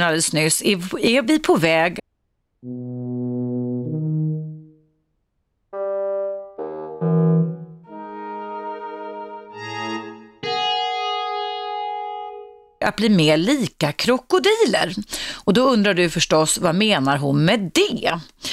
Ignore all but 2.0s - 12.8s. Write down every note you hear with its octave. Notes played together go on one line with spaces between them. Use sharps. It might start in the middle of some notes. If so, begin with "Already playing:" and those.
B2
D#3
G3
D#2
F#2 E3
G#3 D#4 A#4
A2 G#4 A5 A#5
G#4 A#4 F#5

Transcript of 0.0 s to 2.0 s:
alldeles nyss, är, är vi på väg